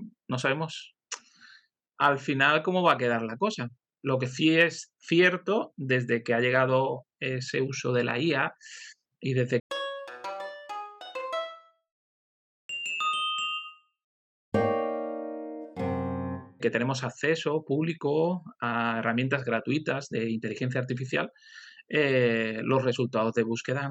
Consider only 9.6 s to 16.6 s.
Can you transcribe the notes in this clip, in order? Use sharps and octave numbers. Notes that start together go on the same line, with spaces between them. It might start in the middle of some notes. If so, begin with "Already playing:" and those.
C#5
B2
G3
D5
G#4
F#5
C5
E5
F7
E7
D#6
G7
F7
A#3 D#4 C#5 D5 G5
F#2 C3